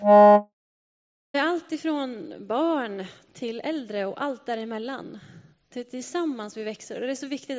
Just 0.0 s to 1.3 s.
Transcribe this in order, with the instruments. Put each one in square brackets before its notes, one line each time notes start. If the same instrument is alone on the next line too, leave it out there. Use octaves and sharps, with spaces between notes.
[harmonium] G#3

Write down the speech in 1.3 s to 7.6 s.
är allt ifrån barn till äldre och allt däremellan. Tillsammans vi växer. Och det är så viktigt